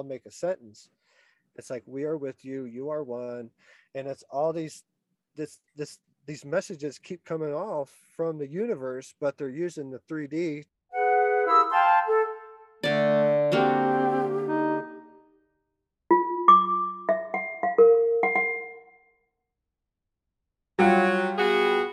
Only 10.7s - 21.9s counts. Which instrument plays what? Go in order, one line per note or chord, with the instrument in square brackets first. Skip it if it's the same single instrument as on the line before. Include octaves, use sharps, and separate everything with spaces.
[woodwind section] G#4 B4 F#5
E4 G4 G#4 A#4 F5 E6
F5 G5 A5 C6
A4
[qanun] D3 D5 [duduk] A3
[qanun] A#3 D4 F#4 [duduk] C4 [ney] G4
[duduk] D#4
[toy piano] F4
D6
E5
F#5
F5
A#4
F#5
F#5
[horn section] F#3 [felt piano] G3 F4
[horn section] B3 F#4 G#4